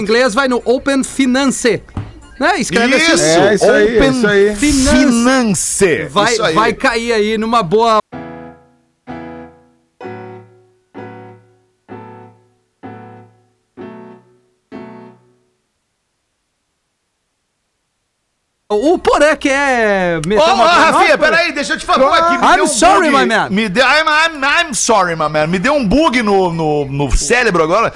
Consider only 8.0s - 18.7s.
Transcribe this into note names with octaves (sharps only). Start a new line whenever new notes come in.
E2 C#3 E3 B3 E4
E2 C#3 E3 B3 E4
A2 F#3 C#4 F#4 B4
A2 F#3 C#4 F#4 B4
A2 F#3 B3 F#4 A4
A2 F#3 B3 F#4 A4
B2 F#3 A3
B2 F#3 A3